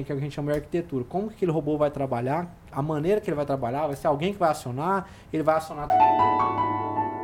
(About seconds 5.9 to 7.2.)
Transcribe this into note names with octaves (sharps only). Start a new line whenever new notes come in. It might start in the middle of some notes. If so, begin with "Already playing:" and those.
Already playing: E5 F#5
A5
B5
C#6
B5
A5